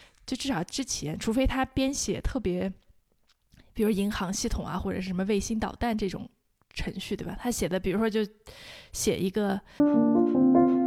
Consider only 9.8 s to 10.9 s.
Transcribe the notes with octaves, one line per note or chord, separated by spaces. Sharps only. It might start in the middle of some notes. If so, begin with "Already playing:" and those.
Already playing: D4
A#3
F4
C4
F4